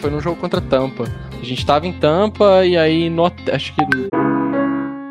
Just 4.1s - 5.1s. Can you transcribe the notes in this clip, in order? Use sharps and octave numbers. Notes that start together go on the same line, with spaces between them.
C#2 C#3 E3 B3
C#4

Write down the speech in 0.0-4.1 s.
Foi num jogo contra Tampa. A gente tava em Tampa e aí, no, acho que